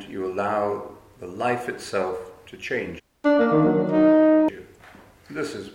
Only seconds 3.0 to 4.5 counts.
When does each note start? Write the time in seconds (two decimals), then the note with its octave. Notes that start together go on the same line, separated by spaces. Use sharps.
3.25 D4
3.39 A#3
3.52 D#3
3.65 F#3
3.91 D#4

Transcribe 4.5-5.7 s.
you. This is